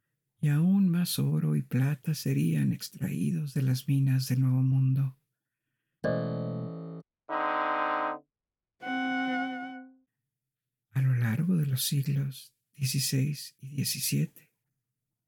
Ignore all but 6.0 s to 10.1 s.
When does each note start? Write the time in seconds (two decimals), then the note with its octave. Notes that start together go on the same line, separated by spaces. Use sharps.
6.04 A1 B2 G#3 A3 C5 D5 D#5
7.30 D3 C4 D#4
8.82 C4 F#5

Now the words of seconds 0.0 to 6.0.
y aún más oro y plata serían extraídos de las minas del Nuevo Mundo